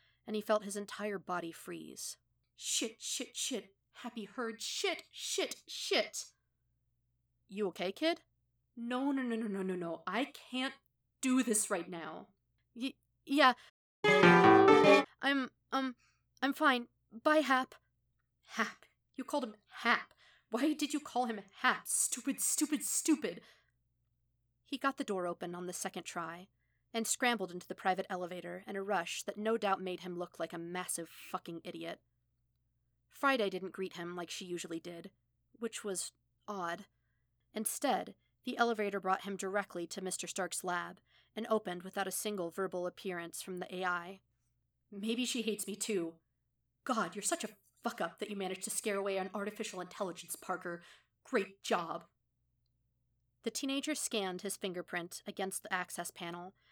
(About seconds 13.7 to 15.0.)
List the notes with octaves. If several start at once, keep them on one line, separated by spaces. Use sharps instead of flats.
F#3 G#4
F3 B3 G4
A2
A#3 D4 A4
G3 C#4